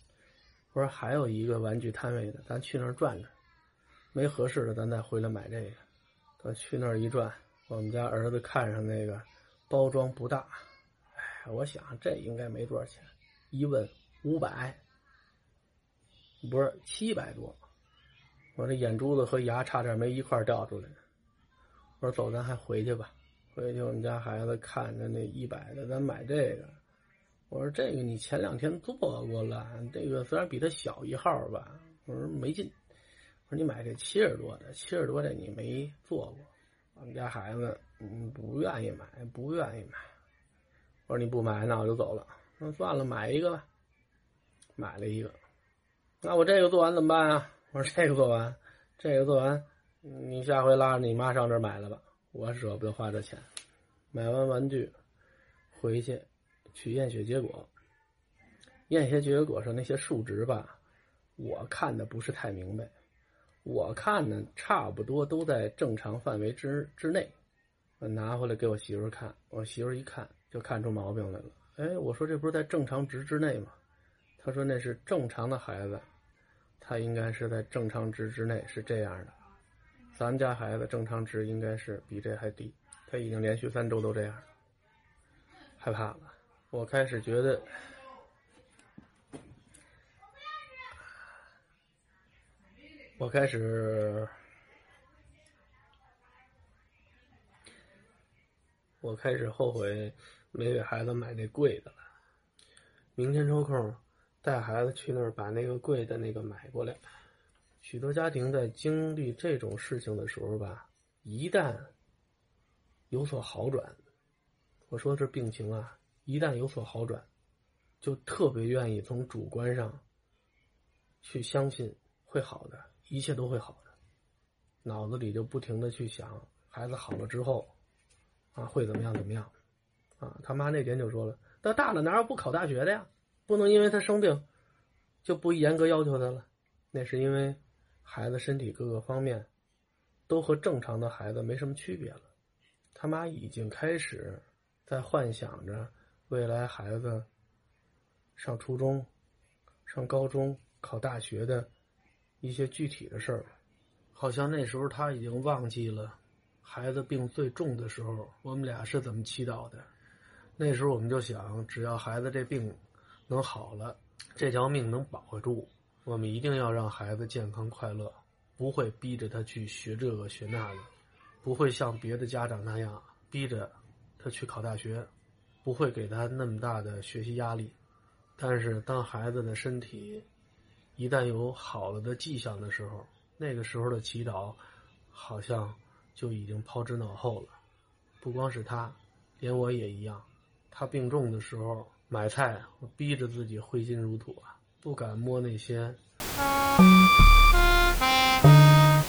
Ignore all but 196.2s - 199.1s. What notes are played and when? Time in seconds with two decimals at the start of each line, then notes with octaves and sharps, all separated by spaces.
196.38 C#4
196.79 F#3 D6
197.19 D1
197.53 F4
198.01 C4
198.44 D3 D#4